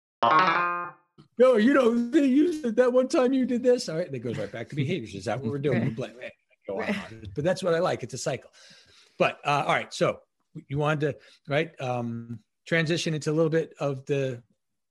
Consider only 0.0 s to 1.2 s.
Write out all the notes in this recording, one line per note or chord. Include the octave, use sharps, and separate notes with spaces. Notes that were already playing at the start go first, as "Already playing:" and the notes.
A#2
D#3
F#3
E3
F3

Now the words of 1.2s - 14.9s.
no, you know, you that one time you did this. All right. That goes right back to behaviors. Is that what we're doing? Right. We blame, right. But that's what I like. It's a cycle. But uh, all right. So you wanted to, right? Um, transition into a little bit of the,